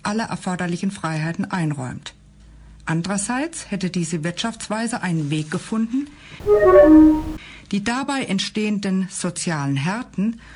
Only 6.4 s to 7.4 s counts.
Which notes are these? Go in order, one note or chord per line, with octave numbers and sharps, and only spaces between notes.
G#4
D#5
F#4
D5
D#4